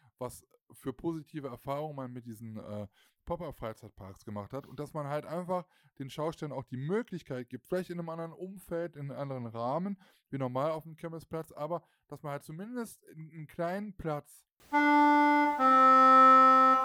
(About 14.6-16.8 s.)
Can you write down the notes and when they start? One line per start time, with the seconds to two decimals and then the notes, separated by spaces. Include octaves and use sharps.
14.73 D4
15.59 C4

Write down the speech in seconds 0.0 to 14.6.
was für positive Erfahrungen man mit diesen äh, Pop-Up-Freizeitparks gemacht hat und dass man halt einfach den Schaustellern auch die Möglichkeit gibt, vielleicht in einem anderen Umfeld, in einem anderen Rahmen, wie normal auf dem Kirmesplatz, aber dass man halt zumindest einen kleinen Platz